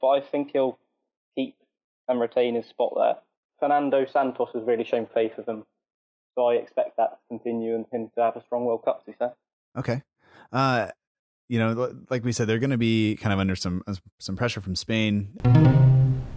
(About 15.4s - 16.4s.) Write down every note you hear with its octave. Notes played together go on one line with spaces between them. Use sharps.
B2
D#3
C3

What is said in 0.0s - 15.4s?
But I think he'll keep and retain his spot there. Fernando Santos has really shown faith of him, so I expect that to continue and him to have a strong World Cup. To. Okay. Uh, you know, like we said, they're going to be kind of under some some pressure from Spain.